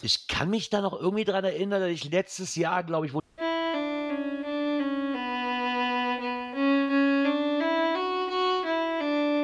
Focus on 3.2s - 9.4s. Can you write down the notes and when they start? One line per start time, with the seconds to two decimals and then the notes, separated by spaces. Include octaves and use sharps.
3.39 E4
3.74 D4
4.09 C#4
4.44 D4
4.80 C#4
5.14 B3
6.20 B3
6.55 C#4
6.90 C#4
7.25 D4
7.60 E4
7.95 F#4
8.30 F#4
8.65 E4
9.00 D4